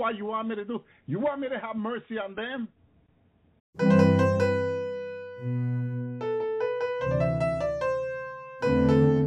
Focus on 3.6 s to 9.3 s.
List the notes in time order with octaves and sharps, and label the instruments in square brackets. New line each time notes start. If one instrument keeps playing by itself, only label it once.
[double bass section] G2 E3 G3 C4 [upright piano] B4
[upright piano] C5
B4
C5
B4
[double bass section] B2 B3
[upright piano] A4
A4
B4
B4
[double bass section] D2 C3 E3 [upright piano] C5
[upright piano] D5
E5
E5
D5
C5
[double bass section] E2 D3 A3 C4 [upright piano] B4
[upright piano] A4